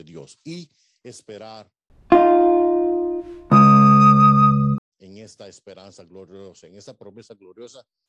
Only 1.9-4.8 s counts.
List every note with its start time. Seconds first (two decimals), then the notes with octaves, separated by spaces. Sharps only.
2.12 D#4 F4
3.52 C#2 D#6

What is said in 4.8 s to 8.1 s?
en esta esperanza gloriosa, en esta promesa gloriosa